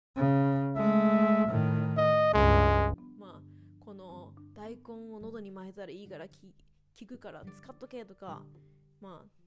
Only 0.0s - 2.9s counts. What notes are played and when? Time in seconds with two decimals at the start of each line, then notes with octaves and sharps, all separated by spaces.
0.16 C#3
0.76 G#3 A3 E5
1.48 A2 D#3
1.97 D#5
2.34 C#2 G2 G#3